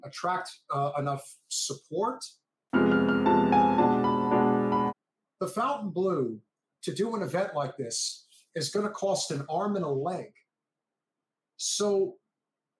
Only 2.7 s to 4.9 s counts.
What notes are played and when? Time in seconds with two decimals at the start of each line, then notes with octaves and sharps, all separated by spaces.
2.73 F2 C3 G#3 B3 F6
2.91 F6
3.09 F6
3.26 F2 C3 G#3 B3 A5
3.52 G#5
3.78 B2 G#3 D4 A5
4.04 B5
4.31 B2 G#3 D4
4.72 B5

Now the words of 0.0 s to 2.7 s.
attract uh, enough support.